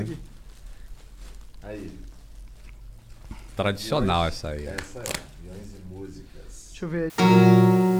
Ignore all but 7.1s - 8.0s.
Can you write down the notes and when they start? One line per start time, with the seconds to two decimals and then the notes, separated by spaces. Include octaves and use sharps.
7.18 A#2 F#3 A#4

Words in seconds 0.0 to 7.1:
né? aqui. Aí, Tradicional essa aí. essa é. Aviões e músicas. Deixa eu ver,